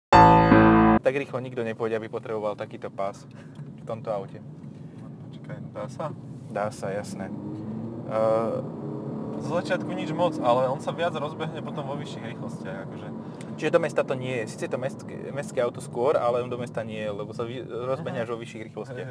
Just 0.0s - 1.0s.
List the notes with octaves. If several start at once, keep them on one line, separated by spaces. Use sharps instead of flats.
A1 A5
A2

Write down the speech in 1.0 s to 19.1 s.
tak rýchlo nikto nepôjde, aby potreboval takýto pás v tomto aute. Počkaj, dá sa? Dá sa, jasné. Uh, Z začiatku nič moc, ale on sa viac rozbehne potom vo vyšších rýchlostiach. Akože. čiže do mesta to nie je. Sice je to mestské, mestské auto skôr, ale do mesta nie je, lebo sa vy, rozbehne až vo vyšších Hej, rýchlostiach.